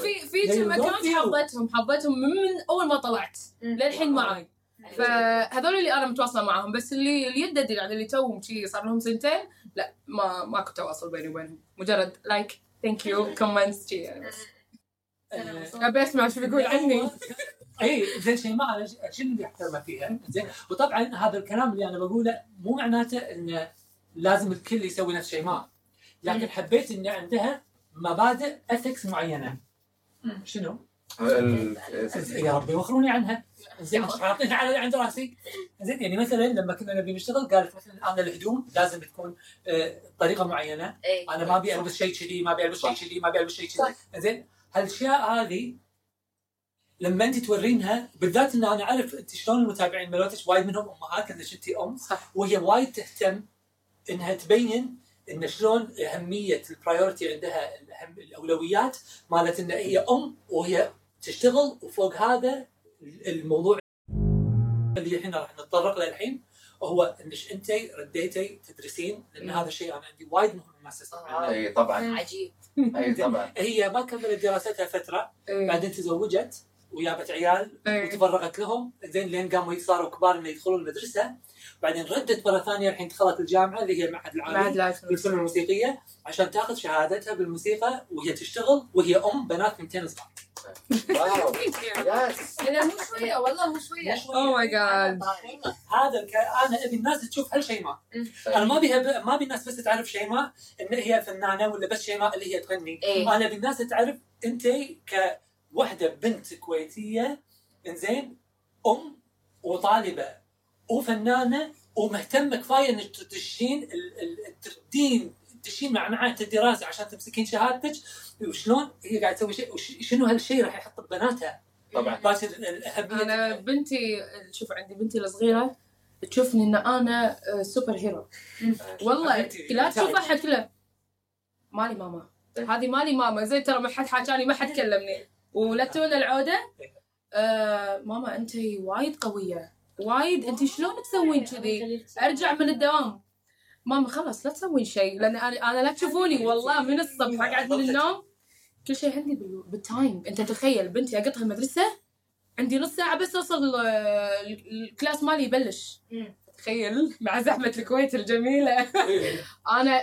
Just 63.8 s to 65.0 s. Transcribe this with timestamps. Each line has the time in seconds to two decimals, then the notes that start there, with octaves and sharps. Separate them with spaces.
64.10 G#1
64.47 A#2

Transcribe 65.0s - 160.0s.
اللي إحنا راح نتطرق له الحين هو انك أنت رديتي تدرسين لأن. هذا الشيء أنا عندي وايد مهم تسمع عنه اي طبعا. عجيب. اي طبعا. هي ما كملت دراستها فترة بعدين تزوجت وجابت عيال إيه. وتفرغت لهم زين لين قاموا صاروا كبار إنه يدخلون المدرسة. بعدين ردت مرة ثانية الحين دخلت الجامعة اللي هي المعهد العالي للفنون الموسيقية عشان تاخذ شهادتها بالموسيقى وهي تشتغل وهي أم بنات ثنتين صغار. wow. yes أنا مو شوية والله مو شوية. oh my God هذا الك... أنا أبي الناس تشوف هالشيماء. أنا ما أبي ما أبي الناس بس تعرف شيماء إن هي فنانة ولا بس شيماء اللي هي تغني. إيه. أنا أبي الناس تعرف أنت كوحدة بنت كويتية إنزين أم وطالبة. وفنانة ومهتمه كفاية إنك تدشين ال- ال- الدين تدشين مع معهد الدراسه عشان تمسكين شهادتك. وشلون هي قاعدة تسوي شيء؟ وش- شنو هالشيء راح يحط ببناتها؟ طبعا. أنا بنتي شوف عندي بنتي الصغيرة تشوفني إن أنا آه، سوبر هيرو. والله لا تشوف أحد كله مالي ماما. هذه مالي ماما. زي ترى ما حد حاجاني ما حد كلمني. ولا تون العودة آه ماما انت وايد قوية. وايد. انت شلون تسوين كذي؟ ارجع من الدوام. ماما خلاص لا تسوين شيء لأن أنا أنا لا تشوفوني والله من الصبح. أقعد من النوم. كل شيء عندي بال- بال time انت تخيل بنتي أقطها المدرسة عندي نص ساعة بس أوصل ال- ال class مالي يبلش. تخيل مع زحمة الكويت الجميلة. أنا